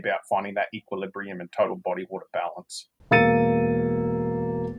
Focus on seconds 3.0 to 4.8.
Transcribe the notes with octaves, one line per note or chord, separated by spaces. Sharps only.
E1 A#3 E6 A6 C#7 D#7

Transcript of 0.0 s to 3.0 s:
about finding that equilibrium and total body water balance.